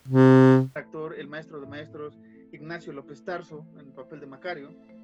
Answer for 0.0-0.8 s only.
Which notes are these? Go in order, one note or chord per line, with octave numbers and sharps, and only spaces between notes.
C3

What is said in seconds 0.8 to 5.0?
actor, el maestro de maestros, Ignacio López Tarso, en el papel de Macario.